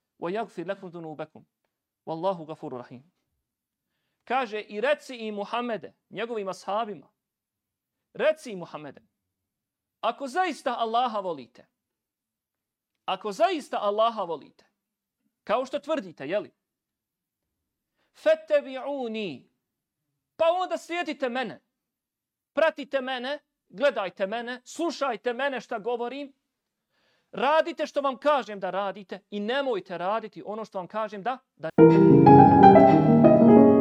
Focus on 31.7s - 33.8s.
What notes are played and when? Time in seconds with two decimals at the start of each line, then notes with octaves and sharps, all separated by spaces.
31.78 E3 A#4
31.94 G3
32.10 C#3
32.26 C#3 G#5
32.39 G5
32.43 C#3
32.51 G#5
32.59 G3 G5
32.75 C#4 E5
32.91 D#3
33.08 A#3
33.24 E4 D#5
33.41 A#3
33.48 G#4
33.56 C#4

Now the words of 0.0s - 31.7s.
wa yaghfir lakum dhunubakum. Wallahu ghafurur rahim. Kaže i reci i Muhammede, njegovim ashabima, reci i Muhammede, ako zaista Allaha volite, ako zaista Allaha volite, kao što tvrdite, jeli? Fattabi'uni, pa onda slijedite mene, pratite mene, gledajte mene, slušajte mene šta govorim, radite što vam kažem da radite i nemojte raditi ono što vam kažem da, da